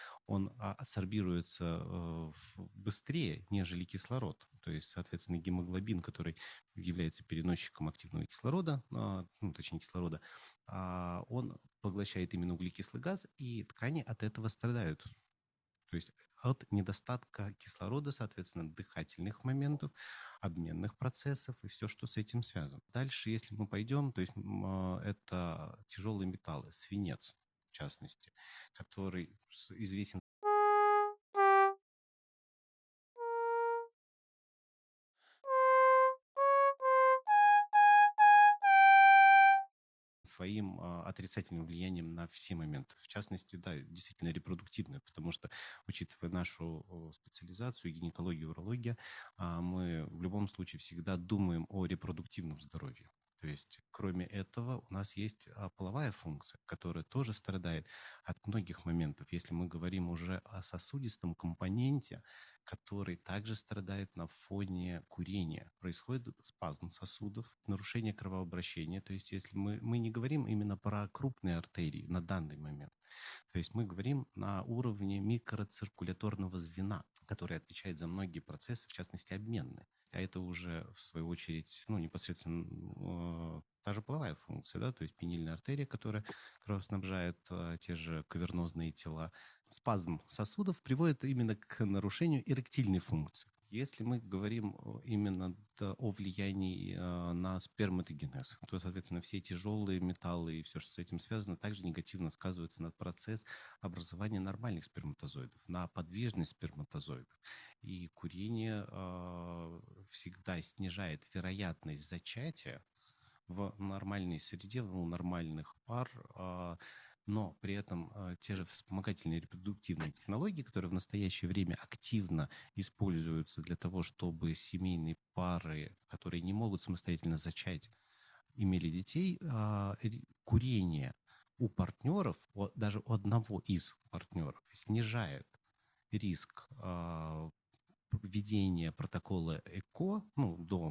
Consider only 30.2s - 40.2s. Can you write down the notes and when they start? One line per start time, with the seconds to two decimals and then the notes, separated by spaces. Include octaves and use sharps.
30.45 G#4
31.37 G4
33.19 A#4
35.46 C5
36.37 C#5
36.82 C5
37.28 G#5
37.74 G#5
38.19 G#5
38.65 G5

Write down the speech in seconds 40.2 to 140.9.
своим а, отрицательным влиянием на все моменты. В частности, да, действительно репродуктивное, потому что, учитывая нашу специализацию, гинекологию, урологию, а, мы в любом случае всегда думаем о репродуктивном здоровье. То есть, кроме этого, у нас есть а, половая функция, которая тоже страдает от многих моментов. Если мы говорим уже о сосудистом компоненте, который также страдает на фоне курения. Происходит спазм сосудов, нарушение кровообращения. То есть, если мы, мы не говорим именно про крупные артерии на данный момент, то есть мы говорим на уровне микроциркуляторного звена, который отвечает за многие процессы, в частности, обменные. А это уже, в свою очередь, ну, непосредственно э, та же половая функция, да, то есть пенильная артерия, которая кровоснабжает э, те же кавернозные тела. Спазм сосудов приводит именно к нарушению эректильной функции. Если мы говорим именно о влиянии э, на сперматогенез, то, соответственно, все тяжелые металлы и все, что с этим связано, также негативно сказывается на процесс образования нормальных сперматозоидов, на подвижность сперматозоидов. И курение э, всегда снижает вероятность зачатия в нормальной среде, у нормальных пар, э, но при этом э, те же вспомогательные репродуктивные технологии, которые в настоящее время активно используются для того, чтобы семейные пары, которые не могут самостоятельно зачать, имели детей, э, курение у партнеров, даже у одного из партнеров, снижает риск э, введения протокола ЭКО ну, до